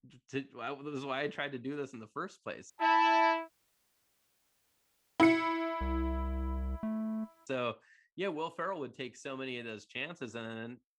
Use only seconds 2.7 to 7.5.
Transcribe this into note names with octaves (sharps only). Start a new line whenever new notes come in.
E4 A5
E4 C#7
C2
A3